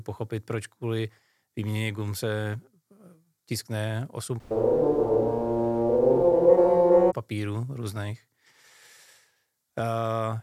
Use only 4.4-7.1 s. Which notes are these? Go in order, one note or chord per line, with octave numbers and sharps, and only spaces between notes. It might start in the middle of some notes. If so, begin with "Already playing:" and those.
A2
A#2
B2
D#3
D3
A#2
A2
A#2
B2
C3
F3
F3
E3
F3
F#3
F3
F#3